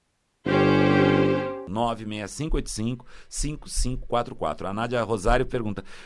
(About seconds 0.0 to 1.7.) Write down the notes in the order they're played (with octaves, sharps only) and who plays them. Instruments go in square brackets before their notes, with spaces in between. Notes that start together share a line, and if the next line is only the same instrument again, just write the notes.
[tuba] G1 [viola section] C#4 G4 C5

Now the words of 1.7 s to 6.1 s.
96585 5544. A Nádia Rosário pergunta: